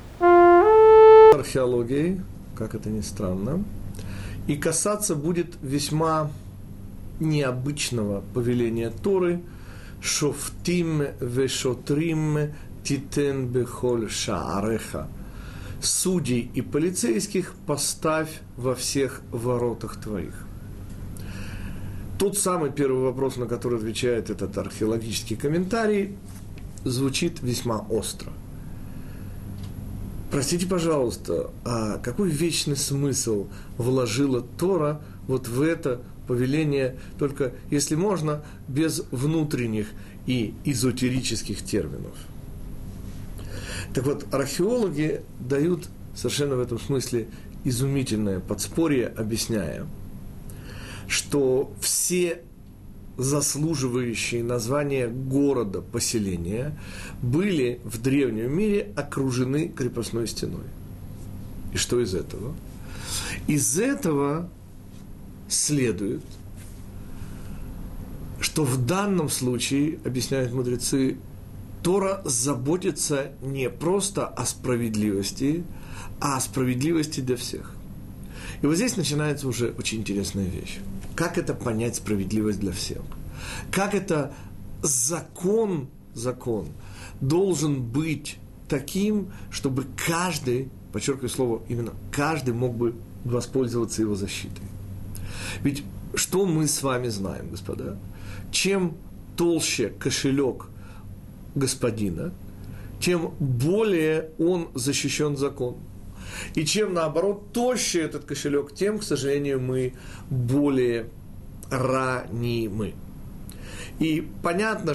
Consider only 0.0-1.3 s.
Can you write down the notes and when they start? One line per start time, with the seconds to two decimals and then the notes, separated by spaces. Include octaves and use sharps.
0.22 F4
0.63 A4